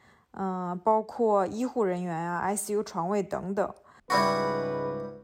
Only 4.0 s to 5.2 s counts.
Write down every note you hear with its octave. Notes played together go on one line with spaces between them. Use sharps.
C#2 G#2 G3 E4 F#4 B4